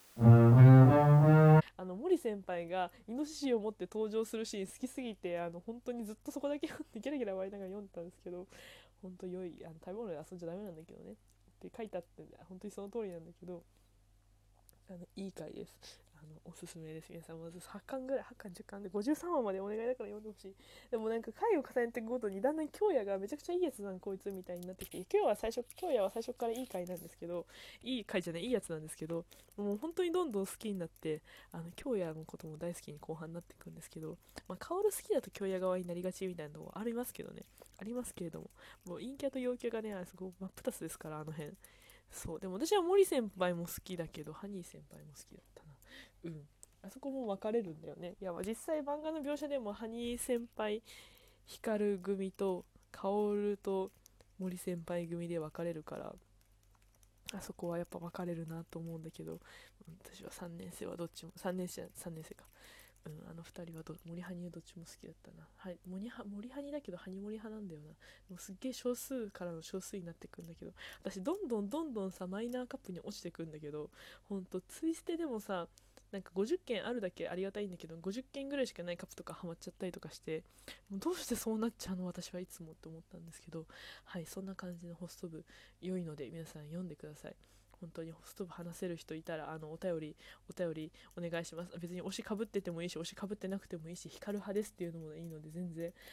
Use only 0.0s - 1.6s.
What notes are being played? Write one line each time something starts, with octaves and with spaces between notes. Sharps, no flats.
A#2
C3
D3
D#3